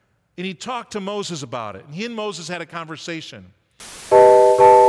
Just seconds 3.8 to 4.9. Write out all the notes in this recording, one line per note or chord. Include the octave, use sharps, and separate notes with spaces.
G4 B4 D#5 A5
G4 B4 D#5 A5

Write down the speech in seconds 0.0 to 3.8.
And he talked to Moses about it. And he and Moses had a conversation.